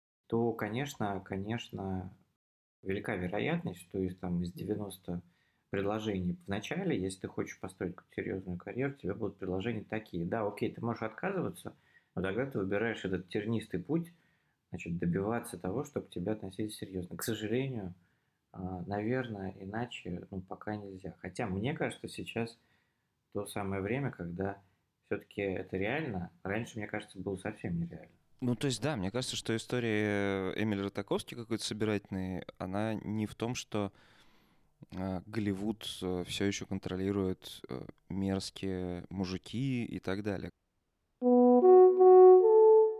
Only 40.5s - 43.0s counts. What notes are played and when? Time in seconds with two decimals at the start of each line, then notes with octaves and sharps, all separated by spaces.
41.23 B3
41.62 F#4
41.99 F#4
42.43 A4